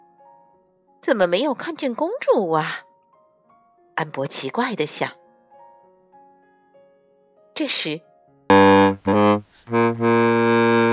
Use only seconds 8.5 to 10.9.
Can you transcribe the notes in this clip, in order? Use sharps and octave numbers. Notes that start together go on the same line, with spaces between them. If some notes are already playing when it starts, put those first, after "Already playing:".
Already playing: G2
G2
G#2
A#2
A#2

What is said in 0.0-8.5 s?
怎么没有看见公主啊？安博奇怪的想。这时，